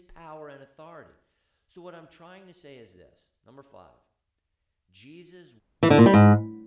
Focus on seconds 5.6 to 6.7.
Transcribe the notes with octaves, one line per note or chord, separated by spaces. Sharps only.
E3
D3
A#2
G3
G#2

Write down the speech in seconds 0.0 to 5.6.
power and authority. So, what I'm trying to say is this number five, Jesus